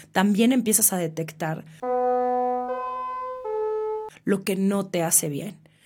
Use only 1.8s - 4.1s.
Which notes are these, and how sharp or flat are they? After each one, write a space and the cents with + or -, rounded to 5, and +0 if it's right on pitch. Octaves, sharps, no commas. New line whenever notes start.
B3 +15
C5 -45
A4 -30